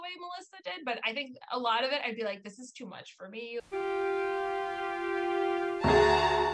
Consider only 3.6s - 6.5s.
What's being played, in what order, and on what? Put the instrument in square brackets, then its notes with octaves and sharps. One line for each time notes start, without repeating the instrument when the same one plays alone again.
[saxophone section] F4 G4
[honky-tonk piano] D2 G#4 [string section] F#4 A5 A#5